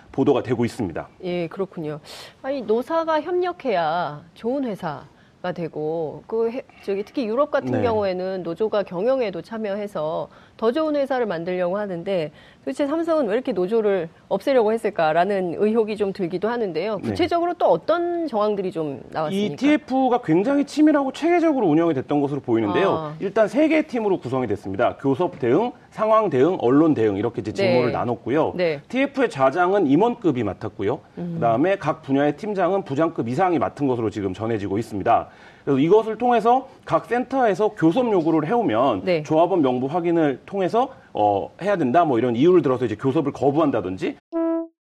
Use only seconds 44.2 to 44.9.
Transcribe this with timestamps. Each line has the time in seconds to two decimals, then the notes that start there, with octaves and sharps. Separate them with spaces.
44.34 E4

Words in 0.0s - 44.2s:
보도가 되고 있습니다. 예, 그렇군요. 아니 노사가 협력해야 좋은 회사가 되고 그 해- 저기 특히 유럽 같은 네. 경우에는 노조가 경영에도 참여해서 더 좋은 회사를 만들려고 하는데 도대체 삼성은 왜 이렇게 노조를 없애려고 했을까라는 의혹이 좀 들기도 하는데요. 네. 구체적으로 또 어떤 정황들이 좀 나왔습니까? 이 TF가 굉장히 치밀하고 체계적으로 운영이 됐던 것으로 보이는데요. 아. 일단 세 개의 팀으로 구성이 됐습니다. 교섭 대응, 상황 대응, 언론 대응 이렇게 이제 직무를 네. 나눴고요. 네. TF의 좌장은 임원급이 맡았고요. 그다음에 각 분야의 팀장은 부장급 이상이 맡은 것으로 지금 전해지고 있습니다. 그래서 이것을 통해서 각 센터에서 교섭 요구를 해오면 네. 조합원 명부 확인을 통해서 어, 해야 된다 뭐 이런 이유를 들어서 이제 교섭을 거부한다든지